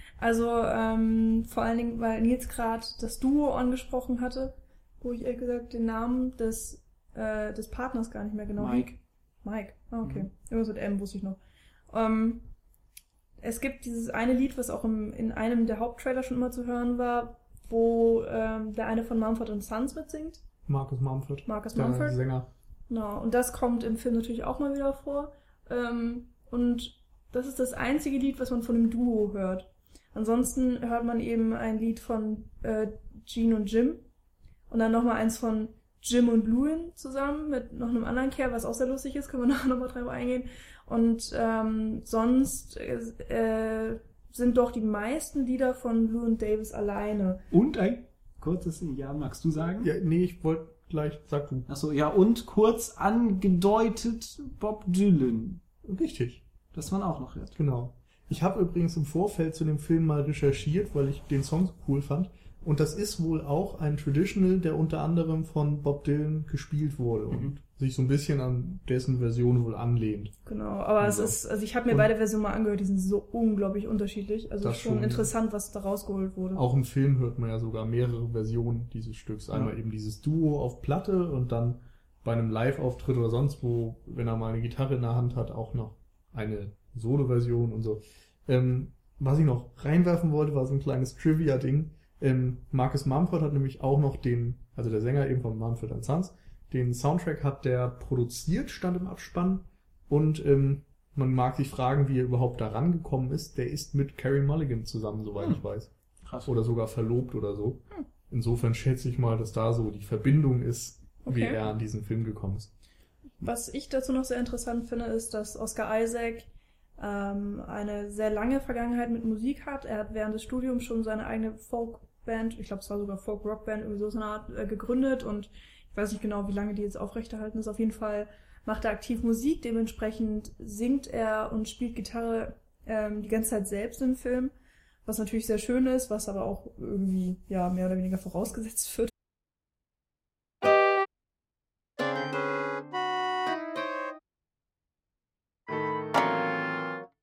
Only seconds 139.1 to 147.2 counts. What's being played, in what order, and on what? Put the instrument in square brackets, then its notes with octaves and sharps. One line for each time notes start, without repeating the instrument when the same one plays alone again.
[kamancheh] G4 [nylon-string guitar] B4 D5 D#5
[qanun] C#3 C4 D4 [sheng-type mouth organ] D5
[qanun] D3 [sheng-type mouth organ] G6
[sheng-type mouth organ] C#4 G#4 B4 [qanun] C5
[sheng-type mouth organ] F#4 B5
[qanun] D#4 E4
[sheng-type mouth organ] C5 C#5 [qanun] D#5 G5
[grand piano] A2 D#3 A4 [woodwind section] B5
[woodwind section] E3 C4 F4 [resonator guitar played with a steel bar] F#3 A#3 [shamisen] C#4 D5 E5